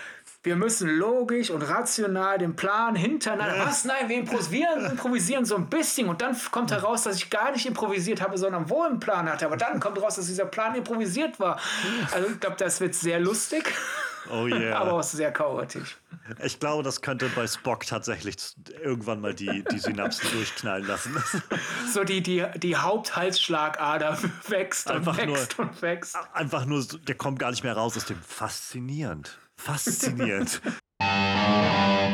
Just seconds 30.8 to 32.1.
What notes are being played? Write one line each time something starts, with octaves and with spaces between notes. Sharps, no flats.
G2
G#2
F#2
G2